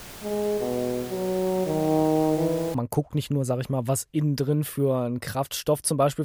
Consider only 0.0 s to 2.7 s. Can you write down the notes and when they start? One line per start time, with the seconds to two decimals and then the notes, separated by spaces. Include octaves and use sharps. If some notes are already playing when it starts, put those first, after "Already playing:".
0.23 G#3
0.60 B2
1.10 F#3
1.66 D#3
2.37 E3